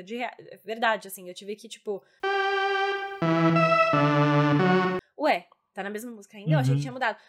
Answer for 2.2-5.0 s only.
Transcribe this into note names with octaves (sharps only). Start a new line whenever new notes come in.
G4
E3
E5
D3
F#3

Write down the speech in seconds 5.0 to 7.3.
ué, tá na mesma música ainda? Uhum. Eu achei que uhum. tinha mudado.